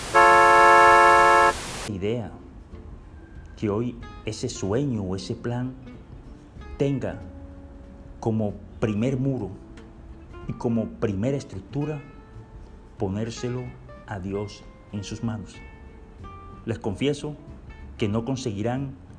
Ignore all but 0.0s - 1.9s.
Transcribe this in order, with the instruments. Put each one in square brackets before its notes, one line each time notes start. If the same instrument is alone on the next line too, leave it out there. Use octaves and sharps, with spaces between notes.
[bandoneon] F4 A4 C#5